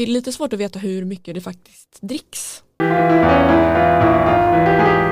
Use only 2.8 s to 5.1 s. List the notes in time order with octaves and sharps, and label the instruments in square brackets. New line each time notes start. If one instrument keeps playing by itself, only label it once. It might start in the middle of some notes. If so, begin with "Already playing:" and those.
Already playing: [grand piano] E3 G4
F4
E3
E4
E2
C#4
G#2 E4
E3 F4
A#1 E4
G#1 F4
F4
E3
G4
G#2 G#4
G4